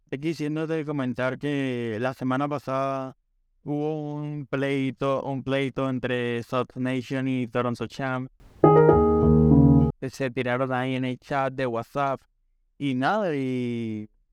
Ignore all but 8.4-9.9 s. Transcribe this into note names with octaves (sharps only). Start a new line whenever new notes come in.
D#3 G#4
A#4
D#2 G#4
D#2
C#3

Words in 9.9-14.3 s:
Se tiraron ahí en el chat de WhatsApp. Y nada, y